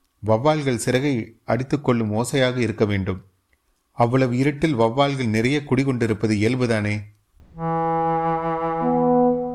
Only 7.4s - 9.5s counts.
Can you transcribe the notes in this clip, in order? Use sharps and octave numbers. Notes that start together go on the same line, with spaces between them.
E3
B3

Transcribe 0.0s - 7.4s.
வவ்வால்கள் சிறகை அடித்துக்கொள்ளும் ஓசையாக இருக்க வேண்டும். அவ்வளவு இருட்டில் வவ்வால்கள் நிறைய குடிகொண்டிருப்பது இயல்புதானே?